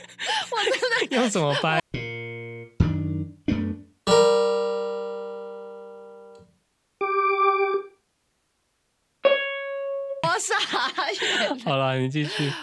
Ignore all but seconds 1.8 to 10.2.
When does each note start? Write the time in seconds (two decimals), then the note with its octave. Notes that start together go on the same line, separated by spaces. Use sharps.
1.94 A#2
2.80 F#2 D#3 D4
3.48 F#2 A3 B3 D4
4.07 G3 A#4
7.01 G4 D6
9.25 C#5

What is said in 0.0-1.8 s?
我真的 要怎么办？